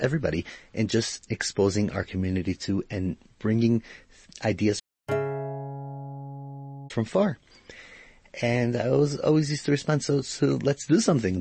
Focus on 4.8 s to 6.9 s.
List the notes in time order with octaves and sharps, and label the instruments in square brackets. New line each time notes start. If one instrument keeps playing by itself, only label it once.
[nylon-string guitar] C#3 E5